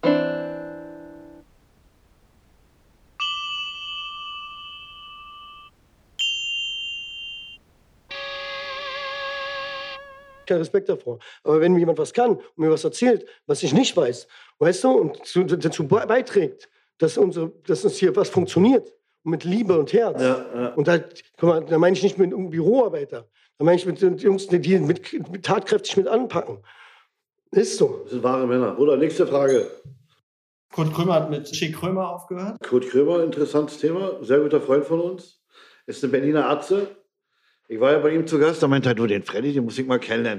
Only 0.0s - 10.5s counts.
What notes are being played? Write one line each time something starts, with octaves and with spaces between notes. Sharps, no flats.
E3 C4 D4
D6 E7 F#7 G7
F7 G7
G4 G#4 C#5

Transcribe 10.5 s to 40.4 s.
keinen Respekt davor. Aber wenn mir jemand was kann und mir was erzählt, was ich nicht weiß, weißt du, und zu, dazu be- beiträgt, dass, unsere, dass uns hier was funktioniert mit Liebe und Herz. Ja, ja. Und da, mal, da meine ich nicht mit irgendeinem Büroarbeiter, da meine ich mit den Jungs, die mit, mit tatkräftig mit anpacken. Ist so. Das sind wahre Männer. Bruder, nächste Frage. Kurt Krömer hat mit Schick Krömer aufgehört. Kurt Krömer, interessantes Thema. Sehr guter Freund von uns. Ist eine Berliner Atze. Ich war ja bei ihm zu Gast. Da meinte er, du, den Freddy, den muss ich mal kennenlernen.